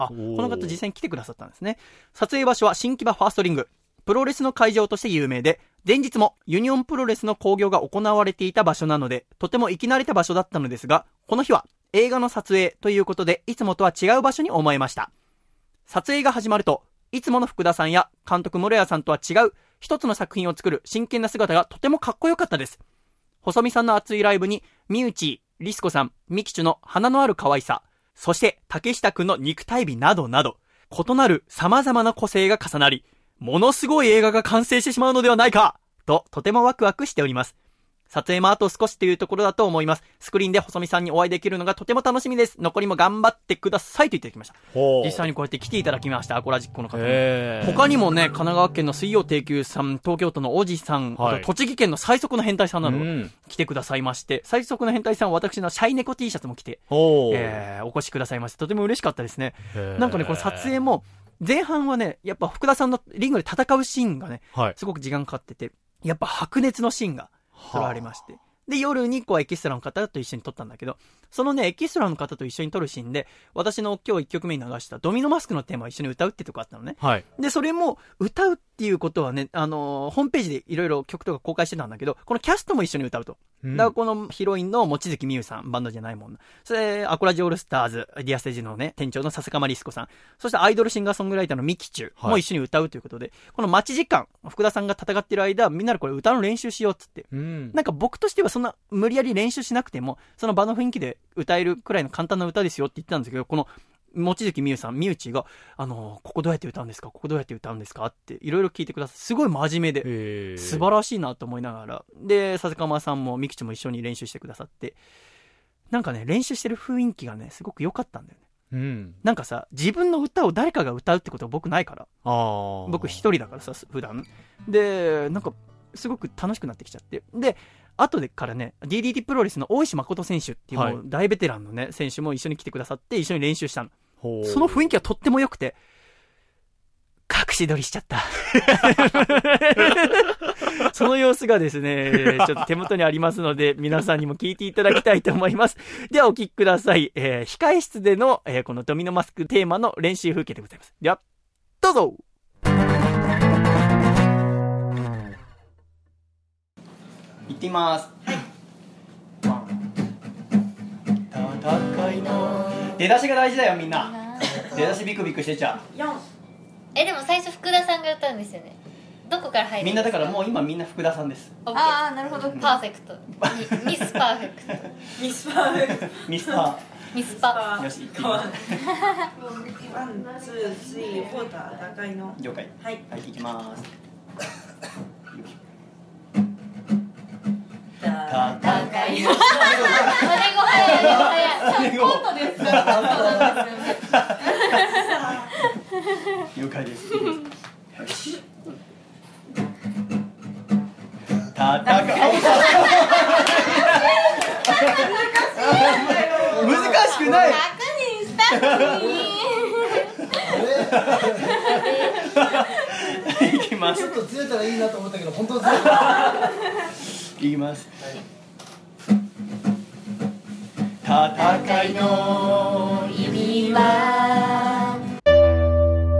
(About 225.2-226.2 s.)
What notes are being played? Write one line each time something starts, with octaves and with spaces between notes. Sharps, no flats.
E2 D5
E2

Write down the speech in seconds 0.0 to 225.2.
あ、こーの方実際に来てくださったんですね。撮影場所は新木場ファーストリング。プロレスの会場として有名で、前日もユニオンプロレスの興行が行われていた場所なので、とても行き慣れた場所だったのですが、この日は映画の撮影ということで、いつもとは違う場所に思えました。撮影が始まると、いつもの福田さんや監督室谷さんとは違う一つの作品を作る真剣な姿がとてもかっこよかったです。細見さんの熱いライブに、ミューチー、リスコさん、ミキチュの花のある可愛さ、そして竹下くんの肉体美などなど、異なる様々な個性が重なり、ものすごい映画が完成してしまうのではないかと、とてもワクワクしております。撮影もあと少しというところだと思います。スクリーンで細見さんにお会いできるのがとても楽しみです。残りも頑張ってくださいと言っていただきました。実際にこうやって来ていただきました、アコラジックの方に。他にもね、神奈川県の水曜定休さん、東京都のおじさん、はい栃木県の最速の変態さんなどうん来てくださいまして、最速の変態さんは私のシャイネコ T シャツも着て。えー、お越しくださいまして、とても嬉しかったですね。なんかね、この撮影も、前半はね、やっぱ福田さんのリングで戦うシーンがね、はい。すごく時間かかってて、やっぱ白熱のシーンが撮られまして。で、夜にこうエキストラの方と一緒に撮ったんだけど、そのね、エキストラの方と一緒に撮るシーンで、私の今日一曲目に流したドミノマスクのテーマを一緒に歌うってとこあったのね。はい。で、それも、歌うっていうことはね、あのーホームページでいろいろ曲とか公開してたんだけど、このキャストも一緒に歌うと。うんだからこのヒロインの望月美優さん、バンドじゃないもんな。それ、アコラジオールスターズ、ディアステージのね、店長の笹釜リスコさん。そしてアイドルシンガーソングライターのミキチュはいも一緒に歌うということで、この待ち時間、福田さんが戦ってる間、みんなでこれ歌の練習しようっつって。うん。なんか僕としてはそんな無理やり練習しなくても、その場の雰囲気で歌えるくらいの簡単な歌ですよって言ってたんですけど、この、望月美優さん、みゆちが、あのここどうやって歌うんですか？ここどうやって歌うんですか？って、いろいろ聞いてください。すごい真面目で、素晴らしいなと思いながら。で、笹川さんもみきちも一緒に練習してくださって、なんかね、練習してる雰囲気がね、すごく良かったんだよね。うん。なんかさ、自分の歌を誰かが歌うってことは僕ないから。ああ。僕一人だからさ、普段。で、なんか、すごく楽しくなってきちゃって。で、後でからね、DDT プロレスの大石誠選手っていうはいもう大ベテランのね、選手も一緒に来てくださって、一緒に練習したの。その雰囲気がとっても良くて、隠し撮りしちゃった。その様子がですね、ちょっと手元にありますので、皆さんにも聞いていただきたいと思います。ではお聞きください。えー控え室での、えーこのドミノマスクテーマの練習風景でございます。では、どうぞ行ってみます。戦いの出だしが大事だよみんな。出だしビクビクしてちゃえでも最初福田さんが歌うんですよね。どこから入るうみんなだからもう今みんな福田さんです。あああなるほど。パーフェクト。ミ ミスパーフェクト。ミスパーフェクト。ミスタミスパー。よし行ってみます One twoースリーフォーター高いの。了解。はい。はい行きます。高高いお願い早いお願いコントです。了解です。いいです。難しくない楽にしたのにいきます。ちょっとずれたらいいなと思ったけど本当ずれたいきます。はい戦いの意味は